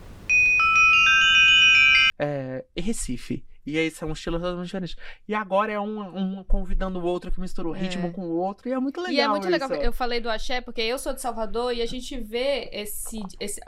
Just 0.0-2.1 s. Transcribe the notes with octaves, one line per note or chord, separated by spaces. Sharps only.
D#7
D#7
E6
D#7
F7
G6
F#7
D#7
F#7
D#7
D7
C7